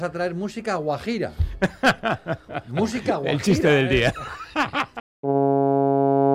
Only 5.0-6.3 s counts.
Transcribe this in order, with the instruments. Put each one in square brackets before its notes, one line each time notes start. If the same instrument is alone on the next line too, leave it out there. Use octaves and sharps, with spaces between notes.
[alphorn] C#3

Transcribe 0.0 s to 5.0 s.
a traer música guajira. Música guajira. El chiste del ¿eh? día.